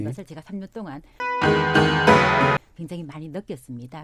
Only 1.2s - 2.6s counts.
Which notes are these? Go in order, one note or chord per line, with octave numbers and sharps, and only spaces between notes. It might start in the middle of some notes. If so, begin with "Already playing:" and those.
Already playing: B4
E2 D#3 G#3
E2 D#3 G#3
D#2 C#3 F#3 A3 B4
C#3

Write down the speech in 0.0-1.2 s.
것을 제가 3년 동안